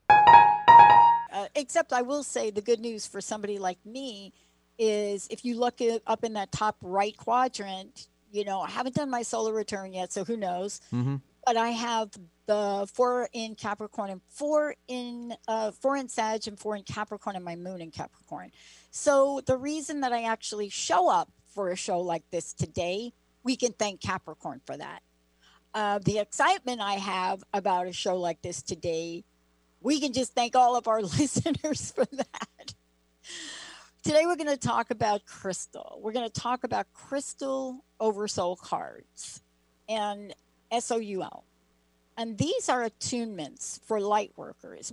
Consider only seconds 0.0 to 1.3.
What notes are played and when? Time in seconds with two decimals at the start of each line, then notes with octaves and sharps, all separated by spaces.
0.10 G#5
0.27 A#5
0.33 G#5
0.68 A#5
0.79 G#5
0.90 A#5